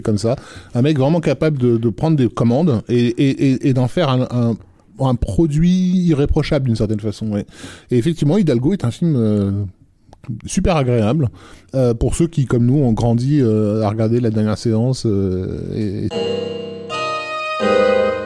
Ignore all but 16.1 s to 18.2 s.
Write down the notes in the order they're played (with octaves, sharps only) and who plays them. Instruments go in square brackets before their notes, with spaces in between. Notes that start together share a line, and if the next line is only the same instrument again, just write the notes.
[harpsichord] G2 A#2 E3
[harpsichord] D4 F4 [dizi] D#5
[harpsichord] D#2 G#2 G3 [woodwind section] B4 C5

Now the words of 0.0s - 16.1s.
comme ça. Un mec vraiment capable de, de prendre des commandes et, et, et, et d'en faire un, un un produit irréprochable d'une certaine façon. Ouais. Et effectivement, Hidalgo est un film euh, super agréable euh, pour ceux qui, comme nous, ont grandi euh, à regarder la dernière séance et, et